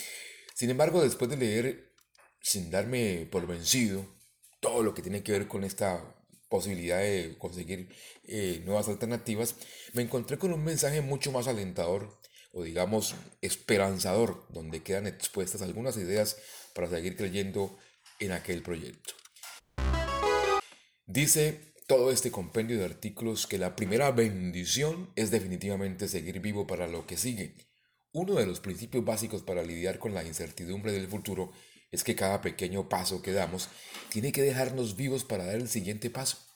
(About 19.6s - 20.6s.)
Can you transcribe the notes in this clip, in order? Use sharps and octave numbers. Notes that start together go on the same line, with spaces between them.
C2
E4
C#5
G#4 B4
G4 D#6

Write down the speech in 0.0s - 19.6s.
Sin embargo, después de leer, sin darme por vencido, todo lo que tiene que ver con esta posibilidad de conseguir eh, nuevas alternativas, me encontré con un mensaje mucho más alentador o digamos esperanzador, donde quedan expuestas algunas ideas para seguir creyendo en aquel proyecto.